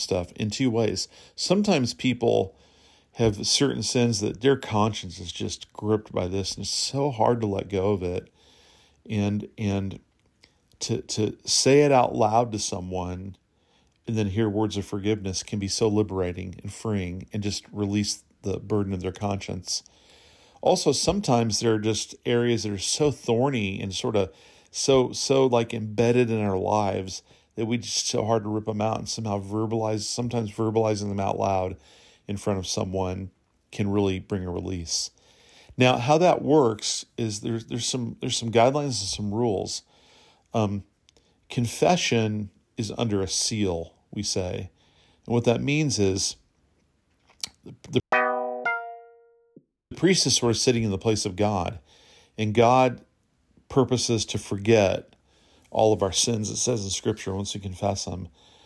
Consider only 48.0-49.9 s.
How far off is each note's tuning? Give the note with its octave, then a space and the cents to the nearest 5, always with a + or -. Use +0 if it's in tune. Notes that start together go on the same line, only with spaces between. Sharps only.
B3 +0 G4 -35 D#5 +5
A#4 +5 F5 +0